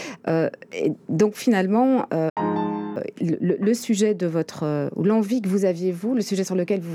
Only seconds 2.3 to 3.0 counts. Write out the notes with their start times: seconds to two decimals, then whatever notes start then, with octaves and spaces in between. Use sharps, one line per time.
2.37 G#2 F3 G#3 A#5
2.56 A5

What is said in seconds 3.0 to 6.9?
le, sujet de votre, ou l'envie que vous aviez, vous, le sujet sur lequel vous